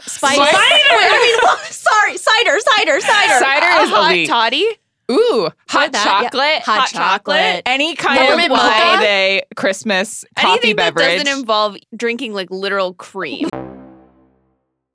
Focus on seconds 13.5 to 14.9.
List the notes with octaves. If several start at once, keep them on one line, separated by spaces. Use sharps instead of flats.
C2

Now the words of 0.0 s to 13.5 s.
Cider? I mean, sorry, cider, cider, cider. Cider a is hot elite. toddy. Ooh, hot that, yeah. chocolate. Hot chocolate. Any kind Peppermint of mocha? holiday Christmas coffee Anything beverage. that doesn't involve drinking like literal cream.